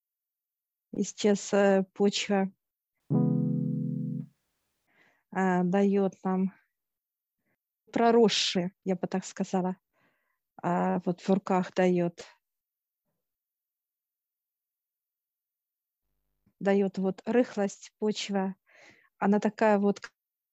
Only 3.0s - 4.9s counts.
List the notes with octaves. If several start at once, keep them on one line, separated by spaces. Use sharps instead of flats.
C#3 E3 G#3 B3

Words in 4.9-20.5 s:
э, дает нам проросшие, я бы так сказала, а вот в руках дает дает вот рыхлость почва, она такая вот,